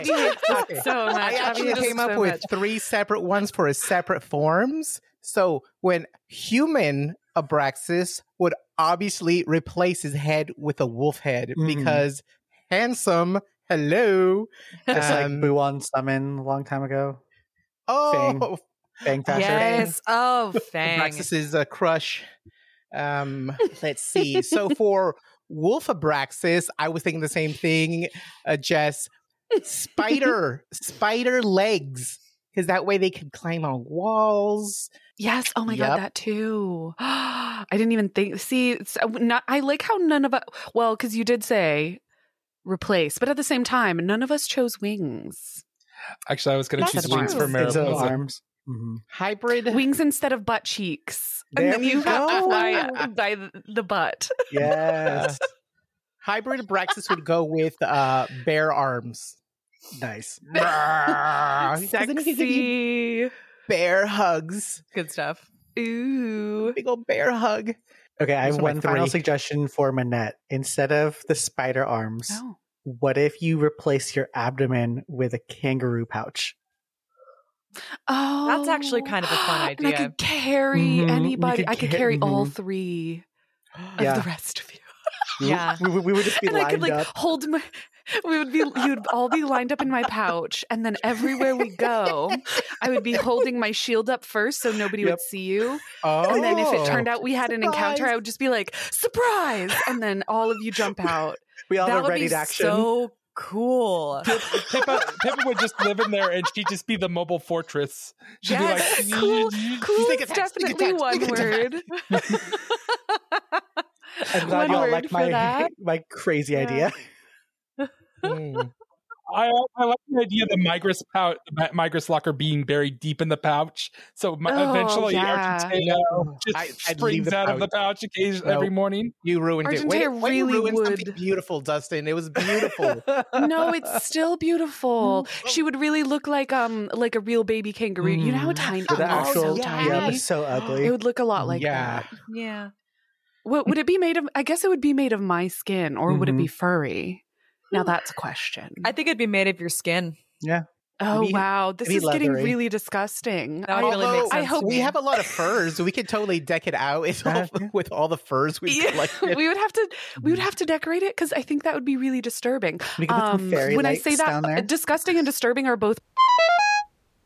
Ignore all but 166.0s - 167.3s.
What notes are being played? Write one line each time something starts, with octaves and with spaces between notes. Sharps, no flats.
C6
B5
E5
F5
G#5